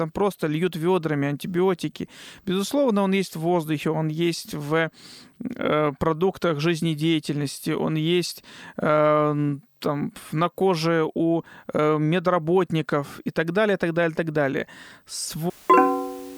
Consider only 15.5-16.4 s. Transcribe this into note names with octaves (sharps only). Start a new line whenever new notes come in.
C#4 F#4 B4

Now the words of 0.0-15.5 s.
там просто льют ведрами антибиотики, безусловно, он есть в воздухе, он есть в э, продуктах жизнедеятельности, он есть э, там, на коже у э, медработников и так далее, так далее, так далее. С,